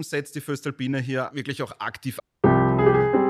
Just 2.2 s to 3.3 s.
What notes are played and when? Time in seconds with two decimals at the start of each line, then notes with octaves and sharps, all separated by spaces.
2.44 C2 C3 F3 C4 G4
2.79 G#4
2.86 G4
2.94 G#4
3.13 G3 C4